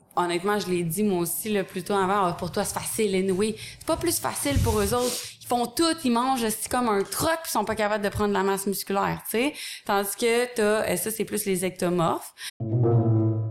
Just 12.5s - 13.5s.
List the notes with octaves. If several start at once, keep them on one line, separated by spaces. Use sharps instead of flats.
A2
B2
A#2
A2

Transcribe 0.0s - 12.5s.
honnêtement, je l'ai dit moi aussi là plus tôt avant. ah, pour toi, c'est facile, anyway. C'est pas plus facile pour eux autres. Font tout, ils mangent c'est comme un troc, ils sont pas capables de prendre la masse musculaire, tu sais. Tandis que t'as, ça c'est plus les ectomorphes.